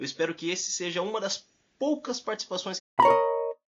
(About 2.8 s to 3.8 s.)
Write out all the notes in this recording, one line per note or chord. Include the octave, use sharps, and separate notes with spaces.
A#4 C#5 D#5 A#5 B5